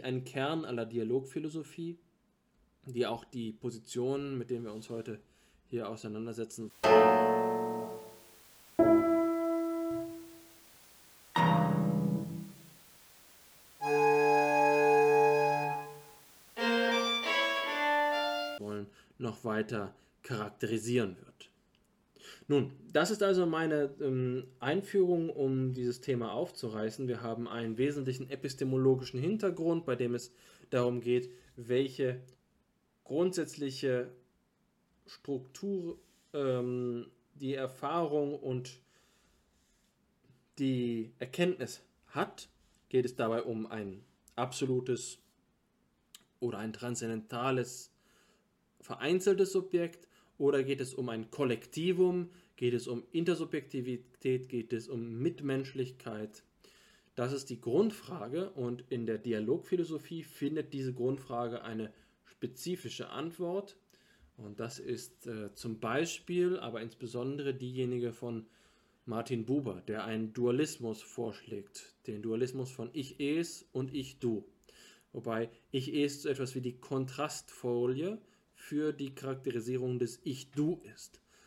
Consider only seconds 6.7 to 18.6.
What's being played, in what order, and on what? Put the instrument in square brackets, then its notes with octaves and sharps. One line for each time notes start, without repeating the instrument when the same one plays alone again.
[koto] A#2 F#3 A3 D#4
[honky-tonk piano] E4
[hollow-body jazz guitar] C#2 G2 E3 A#5
[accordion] D3 G#5
[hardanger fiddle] A#3 C5
D6
E4 C#5
D4
F5